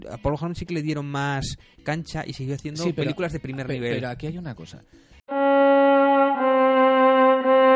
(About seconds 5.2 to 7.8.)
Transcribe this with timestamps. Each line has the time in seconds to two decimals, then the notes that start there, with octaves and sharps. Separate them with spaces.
5.32 C#4
6.38 C4
7.44 C4